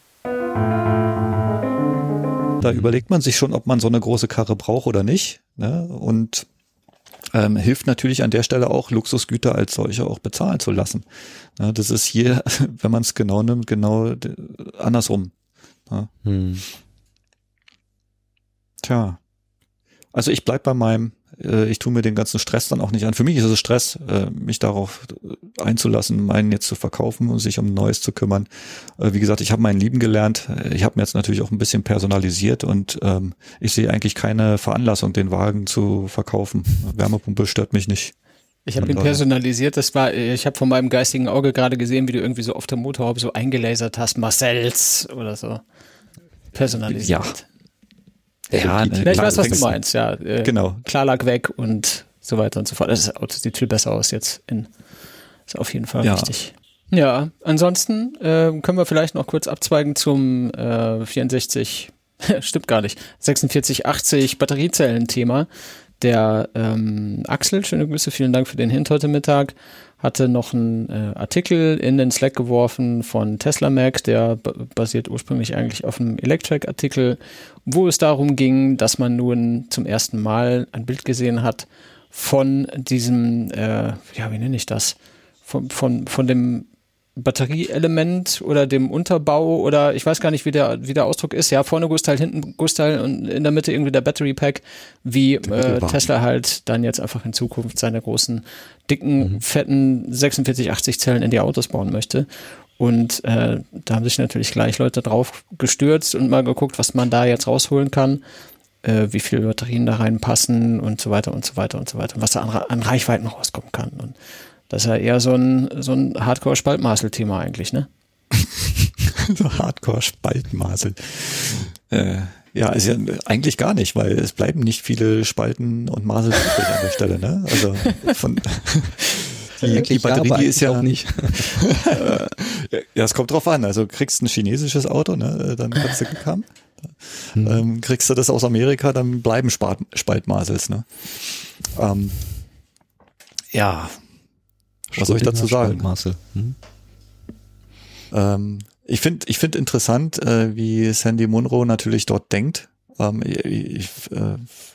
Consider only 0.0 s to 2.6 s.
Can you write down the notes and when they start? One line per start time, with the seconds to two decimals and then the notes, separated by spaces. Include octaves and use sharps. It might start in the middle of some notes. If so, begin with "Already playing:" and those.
0.25 B3
0.40 F4
0.55 A2
0.71 F4
0.86 A2
1.01 F4
1.16 A2
1.32 A2
1.47 G#3
1.63 C4
1.78 D3
1.93 D3
2.09 G#3
2.24 C4
2.39 D3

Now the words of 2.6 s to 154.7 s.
Da überlegt man sich schon, ob man so eine große Karre braucht oder nicht. Ne? Und ähm, hilft natürlich an der Stelle auch, Luxusgüter als solche auch bezahlen zu lassen. Ja, das ist hier, wenn man es genau nimmt, genau andersrum. Ja. Hm. Tja. Also ich bleib bei meinem, äh, ich tue mir den ganzen Stress dann auch nicht an. Für mich ist es Stress, äh, mich darauf äh, einzulassen, meinen jetzt zu verkaufen und sich um Neues zu kümmern. Äh, wie gesagt, ich habe meinen Lieben gelernt. Ich habe mir jetzt natürlich auch ein bisschen personalisiert und ähm, ich sehe eigentlich keine Veranlassung, den Wagen zu verkaufen. Wärmepumpe stört mich nicht. Ich habe ihn personalisiert, das war, ich habe von meinem geistigen Auge gerade gesehen, wie du irgendwie so auf der Motorhaube so eingelasert hast, Marcells oder so. Personalisiert. Ja, ja, ne, ich weiß, was du meinst, ja. Äh, genau. Klarlack weg und so weiter und so fort. Das Auto sieht viel besser aus jetzt in, ist auf jeden Fall ja. richtig. Ja, ansonsten äh, können wir vielleicht noch kurz abzweigen zum äh, 64, stimmt gar nicht, 4680 Batteriezellen-Thema. Der ähm, Axel, schöne Grüße, vielen Dank für den Hint heute Mittag, hatte noch einen äh, Artikel in den Slack geworfen von Tesla Mac, der basiert ursprünglich eigentlich auf einem Electric-Artikel, wo es darum ging, dass man nun zum ersten Mal ein Bild gesehen hat von diesem, äh, ja, wie nenne ich das? Von, von, von dem Batterieelement oder dem Unterbau oder ich weiß gar nicht, wie der, wie der Ausdruck ist. Ja, vorne Gussteil, hinten Gussteil und in der Mitte irgendwie der Battery Pack, wie äh, Tesla halt dann jetzt einfach in Zukunft seine großen, dicken, mhm. fetten 4680 Zellen in die Autos bauen möchte. Und äh, da haben sich natürlich gleich Leute drauf gestürzt und mal geguckt, was man da jetzt rausholen kann, äh, wie viele Batterien da reinpassen und so weiter und so weiter und so weiter und was da an, an Reichweiten rauskommen kann. Und das ist ja eher so ein, so ein Hardcore-Spaltmasel-Thema eigentlich, ne? so Hardcore-Spaltmasel. Äh, ja, ist ja eigentlich gar nicht, weil es bleiben nicht viele Spalten und Masel übrig an der Stelle, ne? Also von die, die Batterie, ja, die ist ja auch nicht. ja, es kommt drauf an. Also kriegst ein chinesisches Auto, ne? Dann kannst du Glück haben. Hm. Ähm, kriegst du das aus Amerika, dann bleiben Spalt, Spaltmasels, ne? Ähm, ja, was soll ich dazu sagen? Hm? Ähm, ich finde ich finde interessant, äh, wie Sandy Munro natürlich dort denkt. Ähm, ich, ich äh,